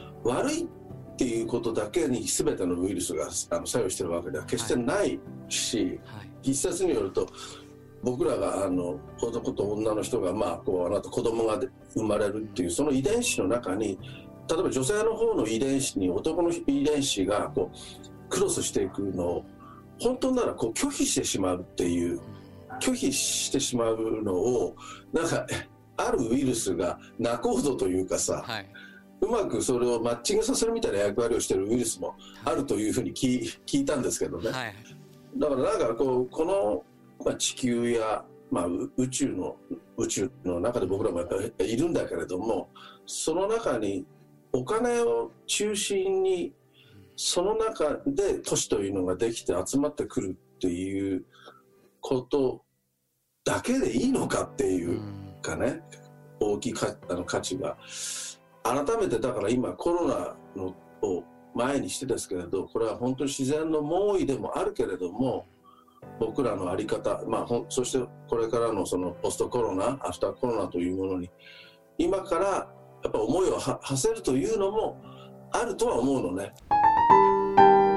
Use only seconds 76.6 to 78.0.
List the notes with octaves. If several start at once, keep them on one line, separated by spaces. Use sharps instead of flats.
G#5
A5
A#5
G3 A5 B5
G3 G5 A5